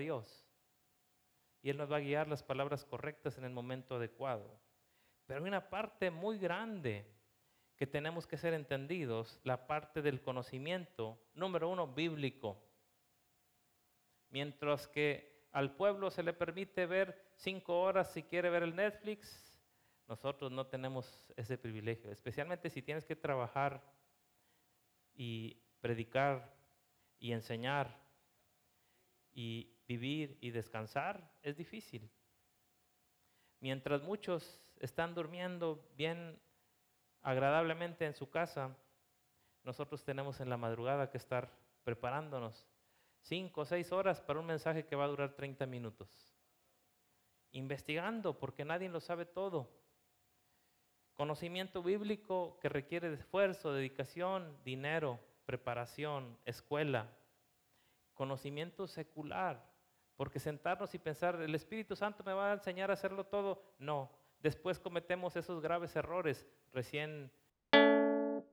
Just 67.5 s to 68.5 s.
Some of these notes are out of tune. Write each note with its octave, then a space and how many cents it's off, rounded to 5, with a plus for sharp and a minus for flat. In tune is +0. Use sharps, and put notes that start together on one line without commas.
A3 +0 C#4 +35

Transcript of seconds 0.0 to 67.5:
Dios y Él nos va a guiar las palabras correctas en el momento adecuado. Pero hay una parte muy grande que tenemos que ser entendidos la parte del conocimiento, número uno, bíblico. Mientras que al pueblo se le permite ver cinco horas si quiere ver el Netflix, nosotros no tenemos ese privilegio, especialmente si tienes que trabajar y predicar y enseñar y vivir y descansar, es difícil. Mientras muchos están durmiendo bien agradablemente en su casa, nosotros tenemos en la madrugada que estar preparándonos cinco o seis horas para un mensaje que va a durar 30 minutos. Investigando, porque nadie lo sabe todo. Conocimiento bíblico que requiere esfuerzo, dedicación, dinero, preparación, escuela. Conocimiento secular, porque sentarnos y pensar, el Espíritu Santo me va a enseñar a hacerlo todo. No, Después cometemos esos graves errores. Recién